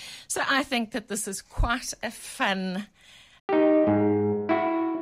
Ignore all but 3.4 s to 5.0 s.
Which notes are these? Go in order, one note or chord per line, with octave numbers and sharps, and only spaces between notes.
D#4 G4
G#2
E4 F#4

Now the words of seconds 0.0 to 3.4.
So I think that this is quite a fun